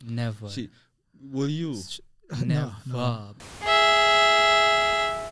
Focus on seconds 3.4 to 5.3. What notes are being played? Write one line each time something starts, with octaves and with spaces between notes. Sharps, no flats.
G#4 E5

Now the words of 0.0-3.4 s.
never she will you never no.